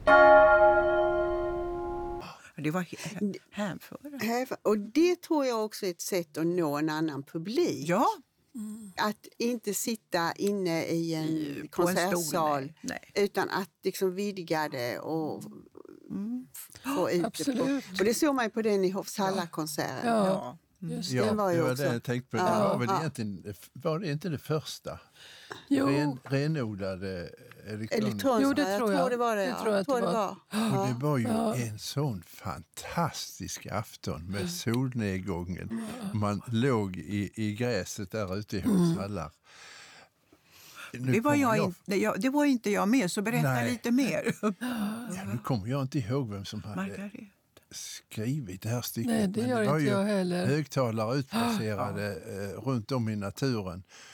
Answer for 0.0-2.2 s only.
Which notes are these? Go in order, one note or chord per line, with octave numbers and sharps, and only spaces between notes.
C#4 F4 D#5 G#5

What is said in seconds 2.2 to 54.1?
Det var hänförande. Här- Och det tror jag också är ett sätt att nå en annan publik. Ja, Att inte sitta inne i en en stol, konsertsal nej. Nej. utan att liksom vidga det och få ut det. Absolut. På. Och det såg man ju på den i Hovshalla-konserten. Ja, just det. Ja, Den var ju det var också- det jag tänkte på. Det Ja, var väl ja. var det inte det första? Jo, Ren, renodlade elektronik. Elektroniska, Jo, det jag tror tror jag. det var det. Det ja. tror jag jag att tror det det var. var. Och det var ju en sån fantastisk afton med solnedgången. Man låg i, i gräset där ute i Hovshallar. Nu det var, kommer jag inte, jag, det var inte jag med, så berätta Nej. lite mer. Ja, nu kommer jag inte ihåg vem som hade Margareta. skrivit det här stycket. Nej, det men gör var inte ju jag heller. högtalare utplacerade eh, runt om i naturen.